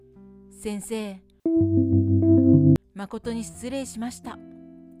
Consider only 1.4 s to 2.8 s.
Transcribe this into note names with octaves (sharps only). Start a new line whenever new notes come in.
E4
G2
C4
G2
G2
E4
C4
D3